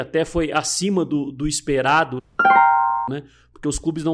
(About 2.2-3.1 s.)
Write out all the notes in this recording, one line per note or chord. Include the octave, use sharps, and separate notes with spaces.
F6
G5
C6
A#5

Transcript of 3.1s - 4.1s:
né? porque os clubes não